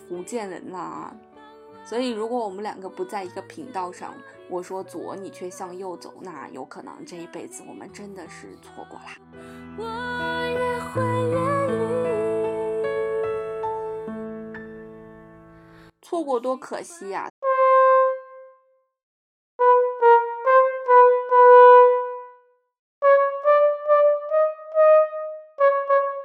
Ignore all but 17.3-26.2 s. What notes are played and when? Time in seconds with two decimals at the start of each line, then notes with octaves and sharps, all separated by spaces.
17.45 C5
19.60 B4
20.02 A#4
20.46 C5
20.88 B4
21.31 B4
23.03 C#5
23.45 D5
23.88 D5
24.31 D#5
24.75 D#5
25.60 C#5
25.89 C#5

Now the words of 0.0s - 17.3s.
福建人呐，所以如果我们两个不在一个频道上，我说左，你却向右走，那有可能这一辈子我们真的是错过啦。我也会愿意。错过多可惜呀！